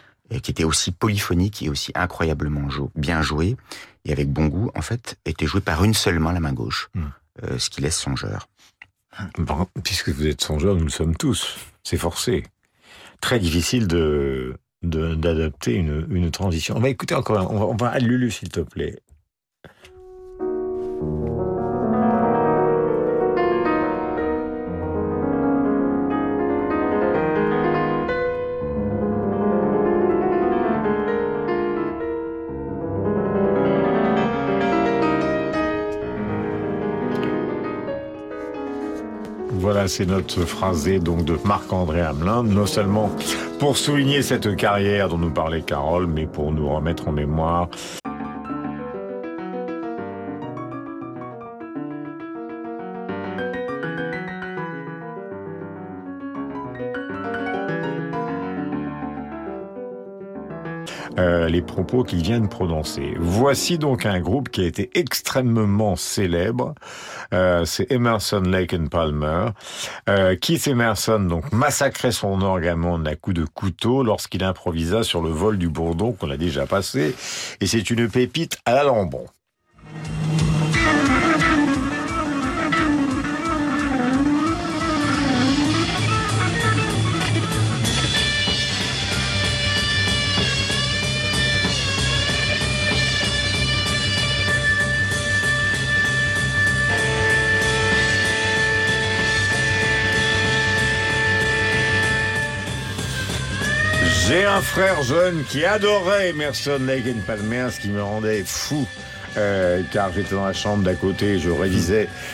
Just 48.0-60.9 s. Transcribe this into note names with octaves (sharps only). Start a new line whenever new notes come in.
D2 D6
D2 D6
D2
D3 E6
D2
B3
G3
B3
E4
F#3
B3
E4
A#3
G2
A#3
D3
B2 A#5
E4 C#6
C#4 D6
E4 D6
B2 D6
B2
C#6
A#3
D6
A#3
E4 E6
D3
E4
E4
E4
A#3
E4
A#3
F#3
A#3
G2
F#3
B3 G6
B3 A#6
C#3 D6
E3 F#6
B3 G6
F#3 B6
F#3 A#6
F#3 F#6
E3 B5
C#3
E3
A#3
G3
G2
E3
G2
F#3
F#2
C#4
C#4
C#2 C#6
C#2 B5
B2
A#6
B3
C#4 F#6
G2 E6
A#3
F#6
C#4
F#5
G3 G5
E3
C#3 A#5
E3
A#3 B5
F#2
F#3
D3
D2
D3
D2
D2
E4 E5
G3
G3
B3
G3
G3
G3
D2
E3 E5
E3